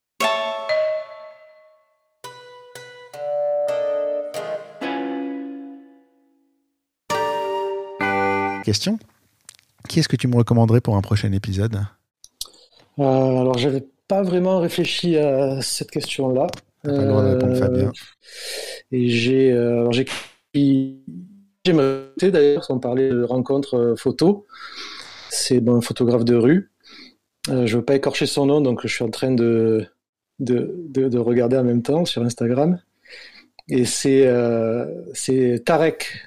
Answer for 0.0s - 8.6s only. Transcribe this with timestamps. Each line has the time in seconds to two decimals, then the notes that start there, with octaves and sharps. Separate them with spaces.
0.20 C#5 E5 A5
0.69 D#5
2.24 B4
2.75 B4
3.14 D3
3.68 A#3 D4 A4 D#5
4.34 D#3 F3 G#3 A3
4.81 C#4 E4 F4 B4 F#5 G#5
7.10 G4 D5 A#5
8.01 G2 D4 B4 G5